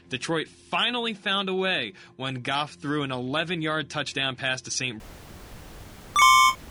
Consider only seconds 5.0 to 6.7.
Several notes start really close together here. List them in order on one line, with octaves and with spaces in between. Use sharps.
D6 C#7 C6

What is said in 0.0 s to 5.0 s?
Detroit finally found a way when Goff threw an 11 yard touchdown pass to St.